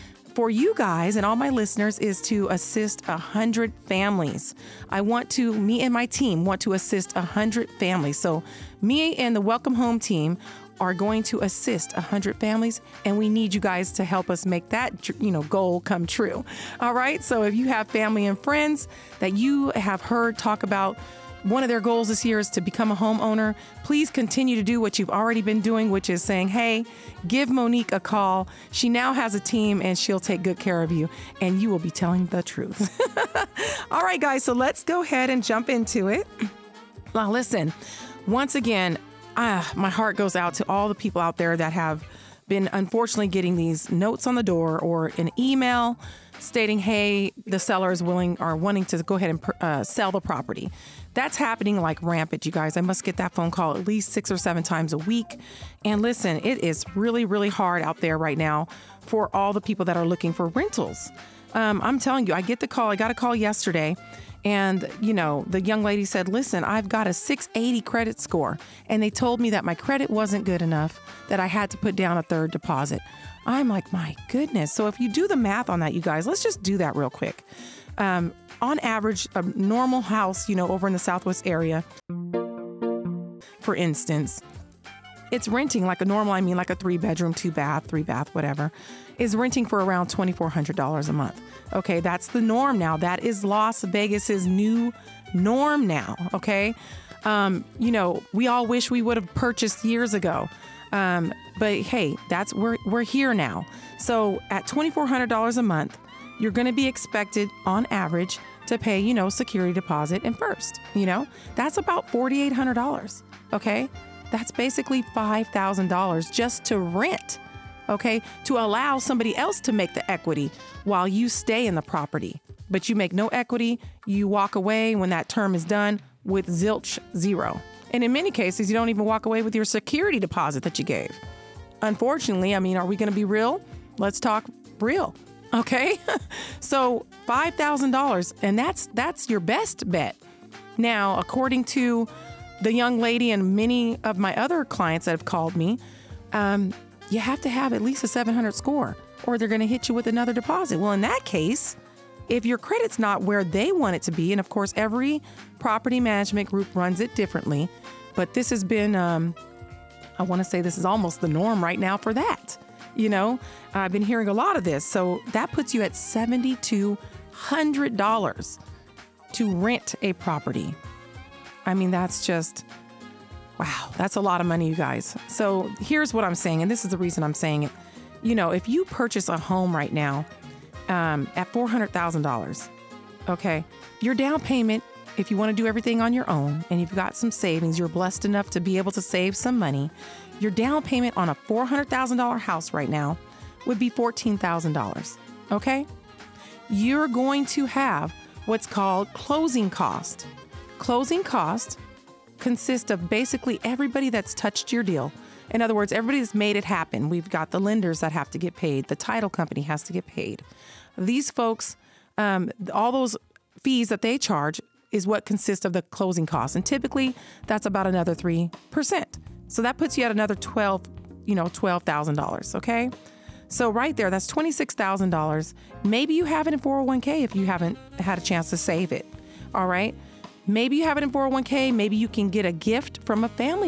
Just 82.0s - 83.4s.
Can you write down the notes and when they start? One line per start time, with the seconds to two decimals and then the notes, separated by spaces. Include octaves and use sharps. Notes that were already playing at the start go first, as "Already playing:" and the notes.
82.09 F3
82.33 A#3 F4 A#4 D5
82.57 F3
82.82 A#3 F4 A#4 D5
83.05 F3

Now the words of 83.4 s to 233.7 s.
for instance, it's renting like a normal, I mean, like a three bedroom, two bath, three bath, whatever, is renting for around $2,400 a month. Okay, that's the norm now. That is Las Vegas's new norm now. Okay. Um, you know, we all wish we would have purchased years ago. Um, but hey, that's we're we're here now. So at twenty four hundred dollars a month, you're going to be expected on average to pay, you know, security deposit and first. You know, that's about forty eight hundred dollars. Okay, that's basically five thousand dollars just to rent. Okay, to allow somebody else to make the equity while you stay in the property but you make no equity. You walk away when that term is done with zilch zero. And in many cases, you don't even walk away with your security deposit that you gave. Unfortunately, I mean, are we going to be real? Let's talk real. Okay? so, $5,000 and that's that's your best bet. Now, according to the young lady and many of my other clients that have called me, um, you have to have at least a 700 score or they're going to hit you with another deposit. Well, in that case, if your credit's not where they want it to be, and of course, every property management group runs it differently, but this has been, um, I want to say this is almost the norm right now for that. You know, I've been hearing a lot of this. So that puts you at $7,200 to rent a property. I mean, that's just, wow, that's a lot of money, you guys. So here's what I'm saying, and this is the reason I'm saying it. You know, if you purchase a home right now um, at $400,000, okay, your down payment, if you want to do everything on your own and you've got some savings, you're blessed enough to be able to save some money, your down payment on a $400,000 house right now would be $14,000, okay? You're going to have what's called closing cost. Closing cost consists of basically everybody that's touched your deal. In other words, everybody that's made it happen. We've got the lenders that have to get paid, the title company has to get paid. These folks, um, all those fees that they charge is what consists of the closing costs. And typically that's about another 3%. So that puts you at another 12, you know, $12,000, okay? So right there, that's $26,000. Maybe you have it in 401k if you haven't had a chance to save it. All right? Maybe you have it in 401k, maybe you can get a gift from a family